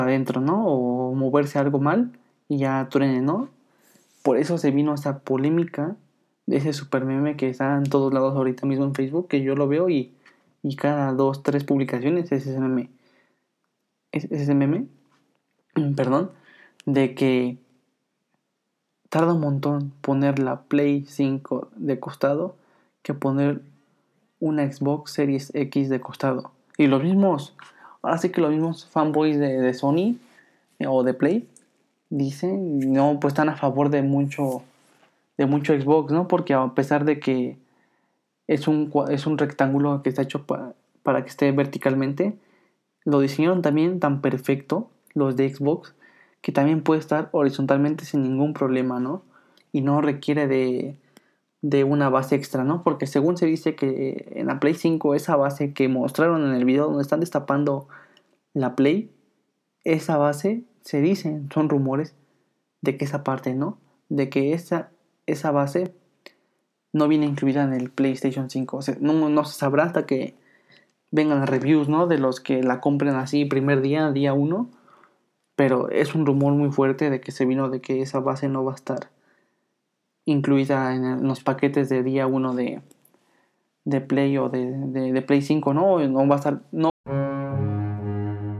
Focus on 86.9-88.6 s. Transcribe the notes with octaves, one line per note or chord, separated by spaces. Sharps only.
C#3
G#2
G#2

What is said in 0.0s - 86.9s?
adentro, ¿no? O moverse algo mal y ya truene, ¿no? Por eso se vino esa polémica de ese super meme que está en todos lados ahorita mismo en Facebook, que yo lo veo y y cada dos, tres publicaciones es ese meme. Es ese meme, perdón, de que tarda un montón poner la Play 5 de costado que poner una Xbox Series X de costado. Y los mismos, ahora sí que los mismos fanboys de, Sony eh, o de Play dicen, no, pues están a favor de mucho, de mucho Xbox, ¿no? Porque a pesar de que es un, es un rectángulo que está hecho para que esté verticalmente. Lo diseñaron también tan perfecto los de Xbox que también puede estar horizontalmente sin ningún problema, ¿no? Y no requiere de, de una base extra, ¿no? Porque según se dice que en la Play 5 esa base que mostraron en el video donde están destapando la Play, esa base se dice, son rumores de que esa parte, ¿no? De que esa, esa base no viene incluida en el PlayStation 5. O sea, no, se sabrá hasta que vengan las reviews, ¿no? De los que la compren así primer día, día 1. Pero es un rumor muy fuerte de que se vino de que esa base no va a estar incluida en los paquetes de día 1 de, de Play o de, Play 5, ¿no? No va, a estar, no